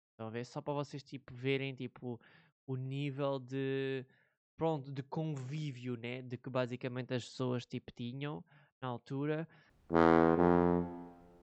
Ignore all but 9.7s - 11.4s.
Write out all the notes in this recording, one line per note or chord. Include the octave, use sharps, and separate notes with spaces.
E2
F2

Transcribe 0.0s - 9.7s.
Ver? Só para vocês, tipo, verem, tipo, o nível de, pronto, de convívio, né? De que basicamente as pessoas, tipo, tinham na altura.